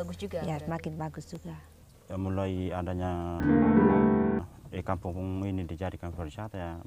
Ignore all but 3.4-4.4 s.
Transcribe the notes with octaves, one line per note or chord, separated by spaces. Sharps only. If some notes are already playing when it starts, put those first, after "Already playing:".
Already playing: E2 D3 A3
A#3
A3
G3
A3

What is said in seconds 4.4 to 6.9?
eh, kampung ini dijadikan pariwisata ya